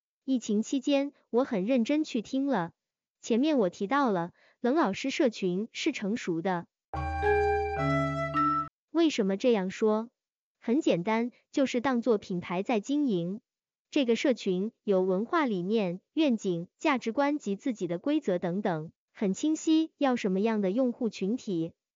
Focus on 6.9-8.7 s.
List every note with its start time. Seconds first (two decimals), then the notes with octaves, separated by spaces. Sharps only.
6.94 D#2 C#3 G5 C#6
7.22 G#4 G#5 G#6
7.77 D3 C#4 E5
8.34 D4 E6 A#6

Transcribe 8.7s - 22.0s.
为什么这样说？很简单，就是当做品牌在经营。这个社群有文化理念、愿景、价值观及自己的规则等等，很清晰。要什么样的用户群体？